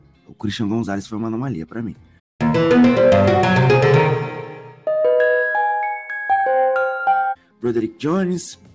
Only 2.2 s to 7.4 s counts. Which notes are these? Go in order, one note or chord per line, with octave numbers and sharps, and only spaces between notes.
D#2
E3
B3
C4
G3
G2
F#4
F#3
C3
G#4
D3
D#3
D#5
B4
G#6
G#5
C#7
G#6
G5
C5
F6
G5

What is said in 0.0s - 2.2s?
O Christian Gonzalez foi uma anomalia para mim.